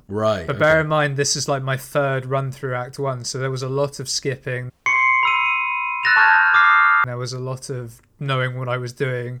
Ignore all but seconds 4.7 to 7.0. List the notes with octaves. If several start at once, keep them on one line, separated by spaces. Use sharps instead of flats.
C6 C#6 C7 C#7
B5 E6 D#7
E6 F#6 A6 A#6 E7 F7
A5 C#6 D#6 F6 G6 G#6
D6 D#6 F6 C7